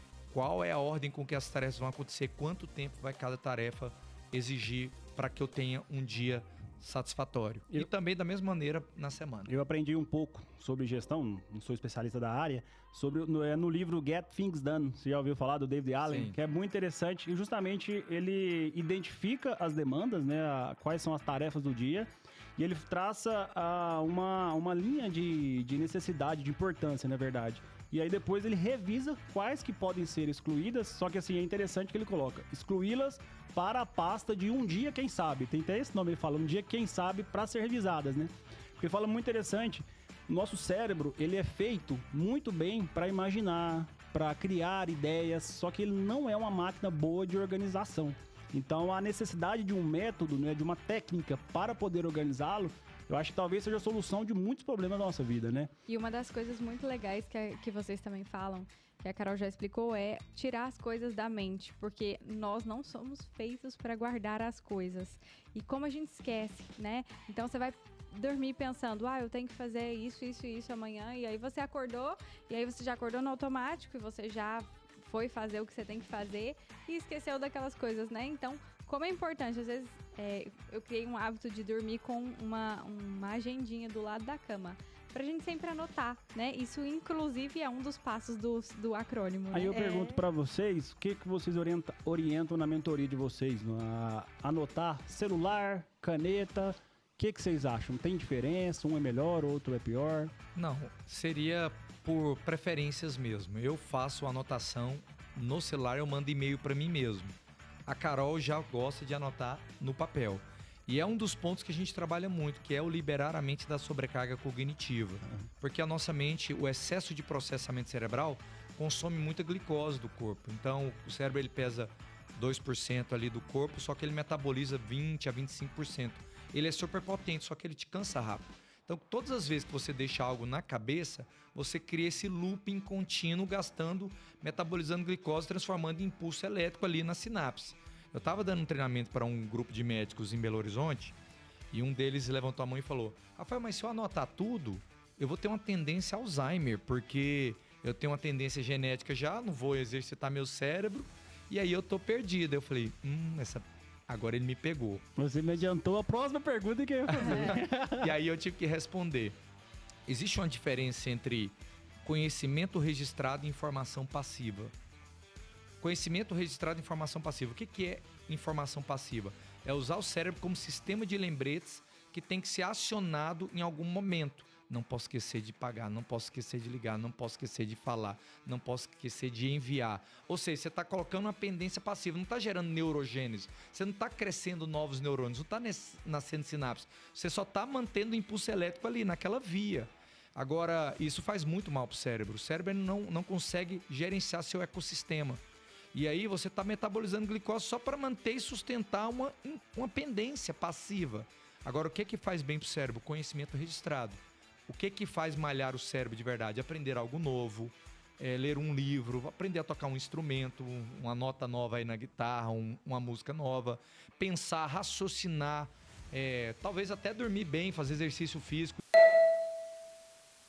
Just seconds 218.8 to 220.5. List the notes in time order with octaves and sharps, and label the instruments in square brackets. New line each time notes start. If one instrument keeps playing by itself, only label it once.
[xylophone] E5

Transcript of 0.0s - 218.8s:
Qual é a ordem com que as tarefas vão acontecer? Quanto tempo vai cada tarefa exigir para que eu tenha um dia satisfatório. Eu, e também da mesma maneira na semana. Eu aprendi um pouco sobre gestão, não sou especialista da área, sobre no, é no livro Get Things Done. Você já ouviu falar do David Allen? Sim. Que é muito interessante e justamente ele identifica as demandas, né, a, quais são as tarefas do dia e ele traça a, uma, uma linha de, de necessidade, de importância, na verdade. E aí depois ele revisa quais que podem ser excluídas, só que assim, é interessante que ele coloca excluí-las para a pasta de um dia, quem sabe. Tem até esse nome, ele fala um dia, quem sabe, para ser revisadas, né? Porque fala muito interessante, nosso cérebro, ele é feito muito bem para imaginar, para criar ideias, só que ele não é uma máquina boa de organização. Então a necessidade de um método, né, de uma técnica para poder organizá-lo, eu acho que talvez seja a solução de muitos problemas da nossa vida, né? E uma das coisas muito legais que, que vocês também falam, que a Carol já explicou, é tirar as coisas da mente, porque nós não somos feitos para guardar as coisas. E como a gente esquece, né? Então você vai dormir pensando, ah, eu tenho que fazer isso, isso e isso amanhã, e aí você acordou, e aí você já acordou no automático e você já foi fazer o que você tem que fazer e esqueceu daquelas coisas, né? Então, como é importante, às vezes é, eu criei um hábito de dormir com uma, uma agendinha do lado da cama. Pra gente sempre anotar, né? Isso, inclusive, é um dos passos do, do acrônimo. Aí né? eu pergunto é... para vocês, o que, que vocês orienta, orientam na mentoria de vocês? A anotar celular, caneta, o que, que vocês acham? Tem diferença? Um é melhor, outro é pior? Não, seria por preferências mesmo. Eu faço anotação no celular, eu mando e-mail para mim mesmo. A Carol já gosta de anotar no papel. E é um dos pontos que a gente trabalha muito, que é o liberar a mente da sobrecarga cognitiva. Porque a nossa mente, o excesso de processamento cerebral, consome muita glicose do corpo. Então, o cérebro ele pesa 2% ali do corpo, só que ele metaboliza 20 a 25%. Ele é super potente, só que ele te cansa rápido. Então, todas as vezes que você deixa algo na cabeça, você cria esse looping contínuo, gastando, metabolizando glicose, transformando em impulso elétrico ali na sinapse. Eu estava dando um treinamento para um grupo de médicos em Belo Horizonte e um deles levantou a mão e falou: Rafael, mas se eu anotar tudo, eu vou ter uma tendência a Alzheimer, porque eu tenho uma tendência genética já, não vou exercitar meu cérebro e aí eu tô perdido. Eu falei: hum, essa Agora ele me pegou. Você me adiantou a próxima pergunta que eu ia fazer. E aí eu tive que responder. Existe uma diferença entre conhecimento registrado e informação passiva. Conhecimento registrado e informação passiva. O que, que é informação passiva? É usar o cérebro como sistema de lembretes que tem que ser acionado em algum momento. Não posso esquecer de pagar, não posso esquecer de ligar, não posso esquecer de falar, não posso esquecer de enviar. Ou seja, você está colocando uma pendência passiva, não está gerando neurogênese, você não está crescendo novos neurônios, não está nascendo sinapses. Você só está mantendo o impulso elétrico ali, naquela via. Agora, isso faz muito mal para o cérebro. O cérebro não, não consegue gerenciar seu ecossistema. E aí você está metabolizando glicose só para manter e sustentar uma, uma pendência passiva. Agora, o que, que faz bem para o cérebro? Conhecimento registrado. O que que faz malhar o cérebro de verdade? Aprender algo novo, é, ler um livro, aprender a tocar um instrumento, uma nota nova aí na guitarra, um, uma música nova, pensar, raciocinar, é, talvez até dormir bem, fazer exercício físico.